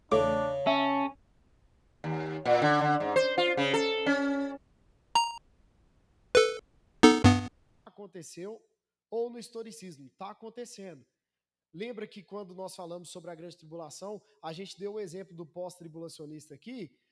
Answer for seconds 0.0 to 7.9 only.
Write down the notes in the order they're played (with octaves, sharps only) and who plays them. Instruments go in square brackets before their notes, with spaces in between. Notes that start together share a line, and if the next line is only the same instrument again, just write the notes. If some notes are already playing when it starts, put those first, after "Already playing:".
[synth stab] E2 A3 D6 [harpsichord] C#3 [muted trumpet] D4
[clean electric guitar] C#4 [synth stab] E5 [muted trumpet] A5
[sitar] D#2
A#2
D3
D3
G#2
C5
F4
C#3
A4
C#4
[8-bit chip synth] A#5
A4 B4
B3 D#4 A4
G2 B3